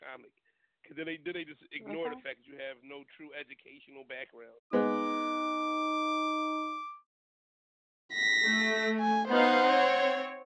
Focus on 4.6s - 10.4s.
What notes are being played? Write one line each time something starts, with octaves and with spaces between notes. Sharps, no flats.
G#3 B3 D#4 D6
A#6 B6
A3
G#5
B3 D#4 C5 F5 F#5
C4 C#5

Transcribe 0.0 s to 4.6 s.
comic. Because then they then they just ignore Okay. the fact that you have no true educational background.